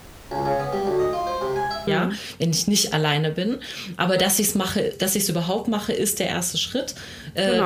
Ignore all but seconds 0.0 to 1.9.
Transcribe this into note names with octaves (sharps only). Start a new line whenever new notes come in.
C#2
C#3
B3
G3
D2
D#5
F4
C5
C3
G#5
E5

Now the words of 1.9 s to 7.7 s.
ja, wenn ich nicht alleine bin. Aber dass ich es mache, dass ich es überhaupt mache, ist der erste Schritt. Äh, genau.